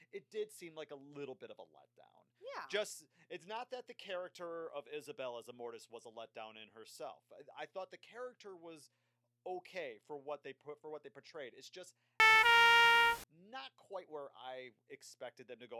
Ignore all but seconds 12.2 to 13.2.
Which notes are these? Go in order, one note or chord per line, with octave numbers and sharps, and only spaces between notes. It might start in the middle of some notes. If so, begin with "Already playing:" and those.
Already playing: A4
A#4